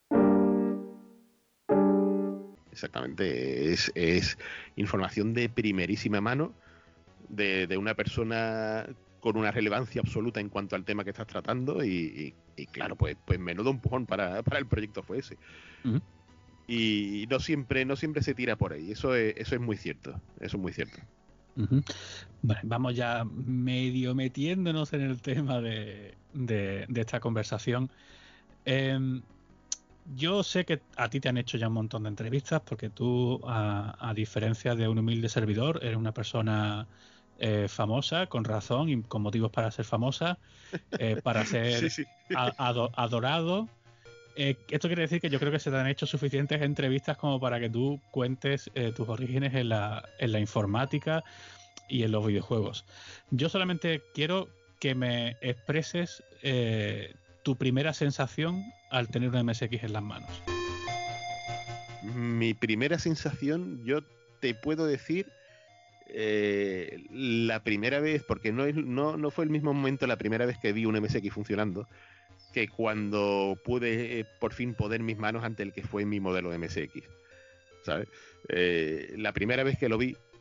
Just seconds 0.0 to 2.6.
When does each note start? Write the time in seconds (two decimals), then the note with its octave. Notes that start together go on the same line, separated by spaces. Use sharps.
0.11 G3 A#3 D4
1.69 G3 D4 G#4